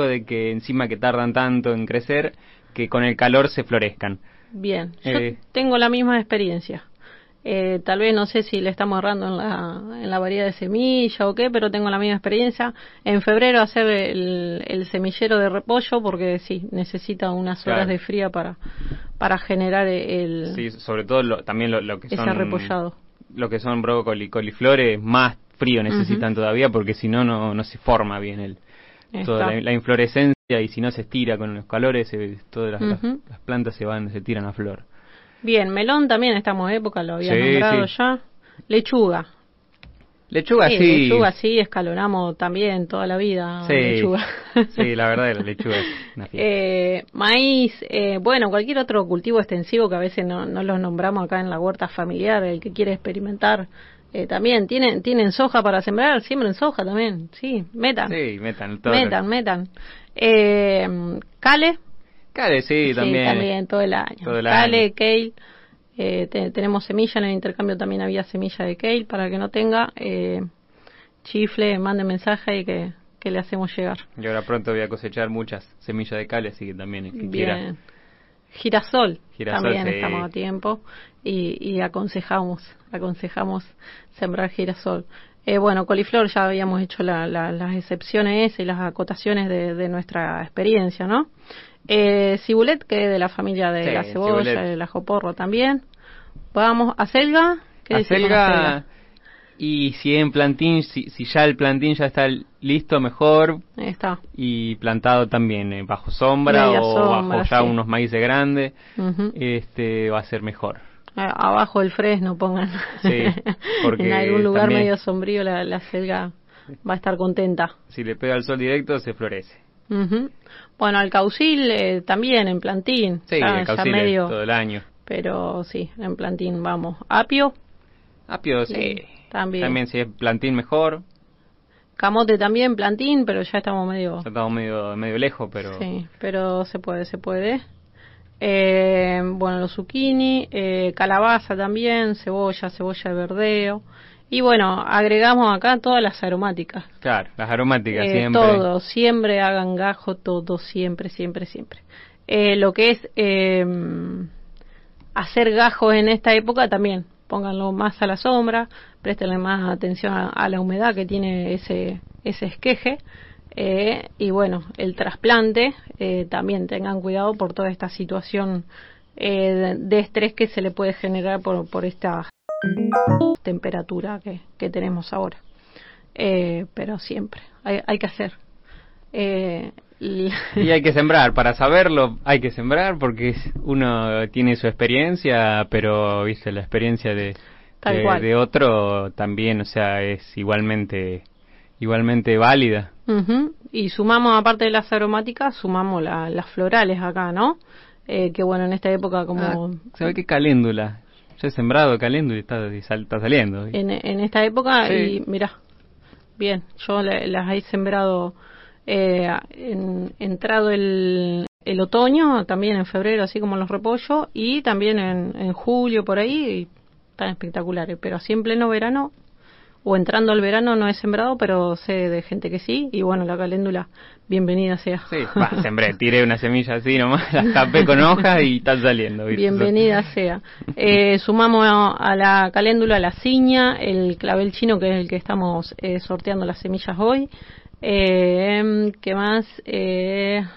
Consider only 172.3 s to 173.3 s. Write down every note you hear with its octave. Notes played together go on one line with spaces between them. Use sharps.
D#5
F3 G3 G6
G#3 A#3
B4 F5 G5 D#6
A2 D3 C#5 A#5
D4 E4